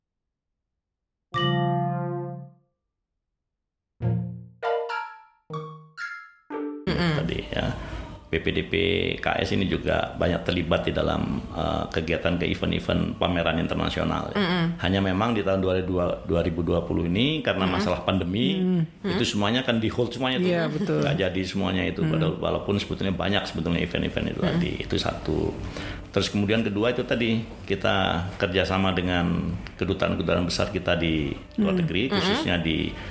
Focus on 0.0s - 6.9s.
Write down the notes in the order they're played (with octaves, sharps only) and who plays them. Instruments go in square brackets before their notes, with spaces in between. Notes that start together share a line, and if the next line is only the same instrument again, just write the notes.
[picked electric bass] C#3 G3 [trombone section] F3 [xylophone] D6 A#6 F#7
[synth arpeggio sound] E2 A#2 F3
A#4 D5 D#5 F5 A5 B5
A5 A#5 E6 F6 G#6 D7
D#3 C#6
E6 F6 G#6 A6 C7
D4 G4 A4